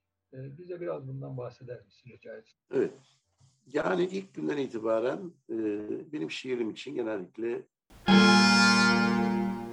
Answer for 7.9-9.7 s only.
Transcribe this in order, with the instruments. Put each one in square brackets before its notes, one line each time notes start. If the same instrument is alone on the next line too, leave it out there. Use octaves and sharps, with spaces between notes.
[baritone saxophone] A#2 [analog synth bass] G3 [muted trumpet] F4 [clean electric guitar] A4 G#5